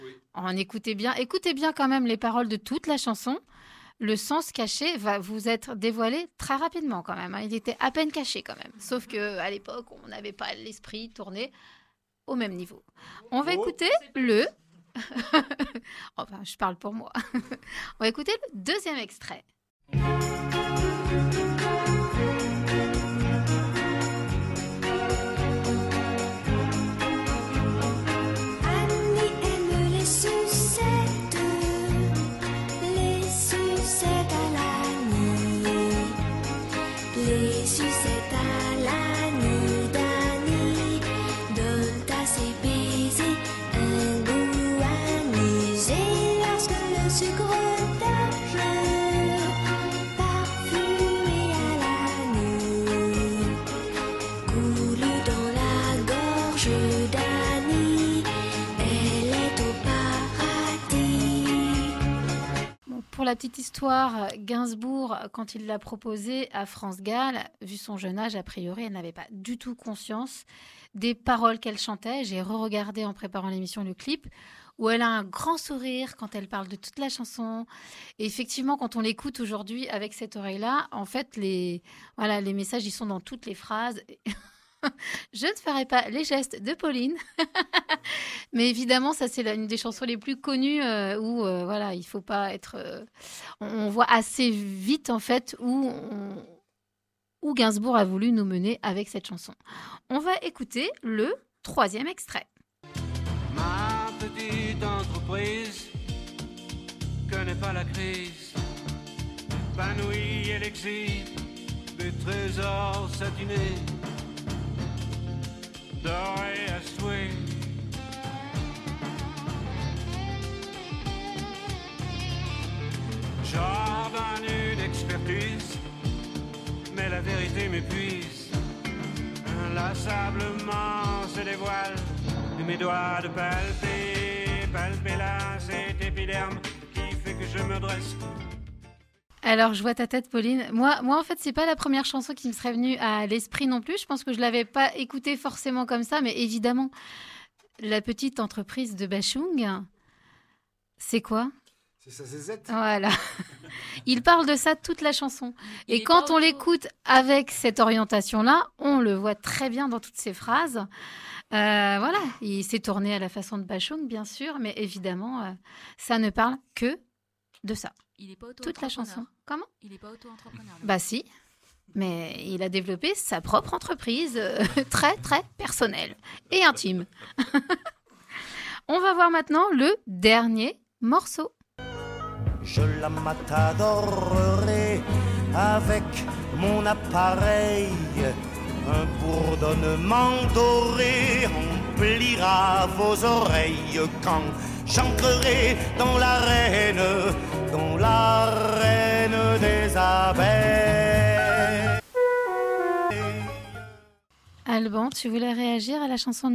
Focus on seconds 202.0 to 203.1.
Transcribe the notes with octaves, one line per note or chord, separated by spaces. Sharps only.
B4
F#4
F4